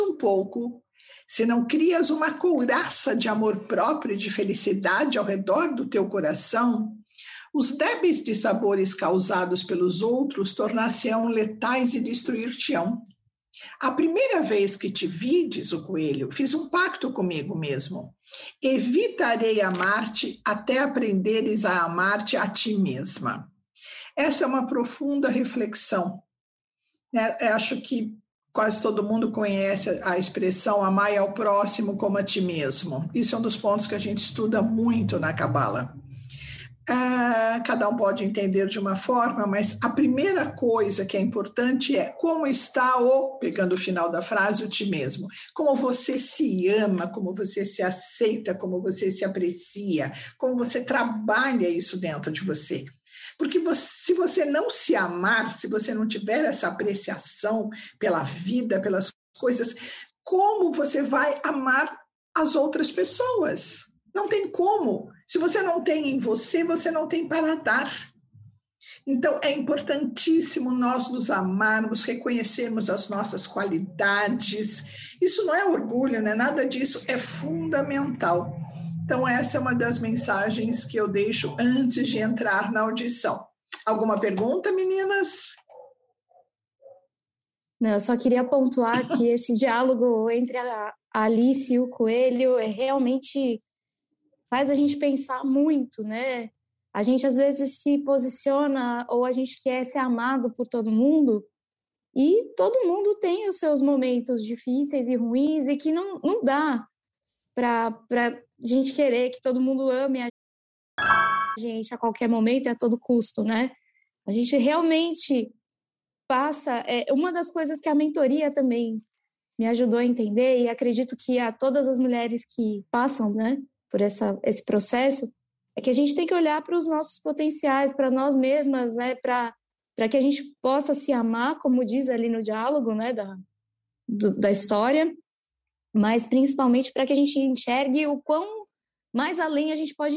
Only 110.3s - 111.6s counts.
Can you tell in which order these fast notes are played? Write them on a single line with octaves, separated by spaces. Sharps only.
G#6 E6 G6 C#6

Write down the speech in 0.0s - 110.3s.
um pouco, se não crias uma couraça de amor próprio e de felicidade ao redor do teu coração, os débeis de sabores causados pelos outros tornar-se-ão letais e destruir-te-ão. A primeira vez que te vi, diz o coelho, fiz um pacto comigo mesmo. Evitarei amar-te até aprenderes a amar-te a ti mesma. Essa é uma profunda reflexão. É, acho que quase todo mundo conhece a expressão amar ao próximo como a ti mesmo. Isso é um dos pontos que a gente estuda muito na Cabala. Ah, cada um pode entender de uma forma, mas a primeira coisa que é importante é como está o, pegando o final da frase, o ti mesmo. Como você se ama, como você se aceita, como você se aprecia, como você trabalha isso dentro de você. Porque você, se você não se amar, se você não tiver essa apreciação pela vida, pelas coisas, como você vai amar as outras pessoas? Não tem como. Se você não tem em você, você não tem para dar. Então, é importantíssimo nós nos amarmos, reconhecermos as nossas qualidades. Isso não é orgulho, né? Nada disso é fundamental. Então, essa é uma das mensagens que eu deixo antes de entrar na audição. Alguma pergunta, meninas? Não, eu só queria pontuar que esse diálogo entre a Alice e o Coelho é realmente faz a gente pensar muito, né? A gente às vezes se posiciona ou a gente quer ser amado por todo mundo e todo mundo tem os seus momentos difíceis e ruins e que não, não dá para a gente querer que todo mundo ame a